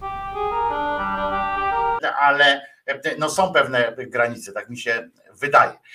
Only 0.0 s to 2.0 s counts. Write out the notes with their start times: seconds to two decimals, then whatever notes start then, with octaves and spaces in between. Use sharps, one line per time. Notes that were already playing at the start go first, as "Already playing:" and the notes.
0.02 G4
0.35 G#4
0.51 A#4
0.70 D4
0.98 G3
1.16 D4
1.31 G4
1.57 G4
1.72 A#4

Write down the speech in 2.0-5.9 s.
ale no są pewne granice, tak mi się wydaje.